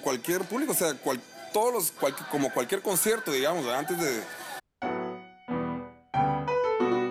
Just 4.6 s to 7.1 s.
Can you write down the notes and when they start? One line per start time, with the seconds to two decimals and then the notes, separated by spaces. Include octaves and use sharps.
4.82 A2 F#3 B3 F#5
5.48 E2 B2 G3 B3
6.14 D2 C#3 G3 B3 G5
6.48 B4
6.64 A4
6.79 B2 G3 B3 F#4
6.92 F#4